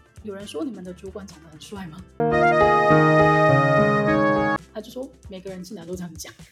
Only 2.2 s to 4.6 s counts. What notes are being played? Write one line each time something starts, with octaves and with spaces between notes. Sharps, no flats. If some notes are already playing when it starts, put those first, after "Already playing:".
Already playing: D#3 A#3
F4 D#5
F5
D#5
G#4
D#3
G#4
C#3
G#3
D#4 C#5
G#4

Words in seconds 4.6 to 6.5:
他就说每个人进来都这样讲。